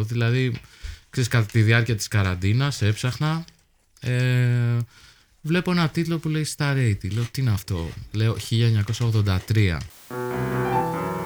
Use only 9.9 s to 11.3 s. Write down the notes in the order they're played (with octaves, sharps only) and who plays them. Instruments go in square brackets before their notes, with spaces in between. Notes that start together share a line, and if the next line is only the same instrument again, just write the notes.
[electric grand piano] B2
C2
B2
G5
E3 A5
F#2